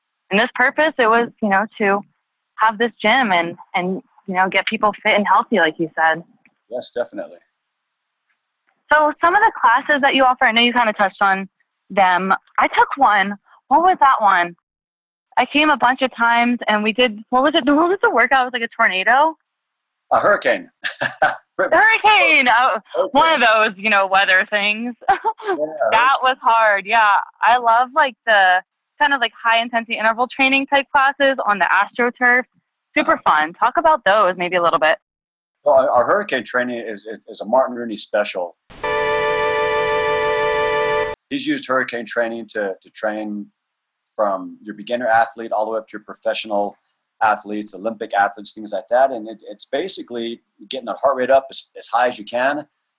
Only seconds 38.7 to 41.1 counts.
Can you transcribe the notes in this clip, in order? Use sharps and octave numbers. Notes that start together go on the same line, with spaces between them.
A4 B4 D5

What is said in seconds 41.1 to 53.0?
He's used hurricane training to, to train from your beginner athlete all the way up to your professional athletes, Olympic athletes, things like that. And it, it's basically getting that heart rate up as, as high as you can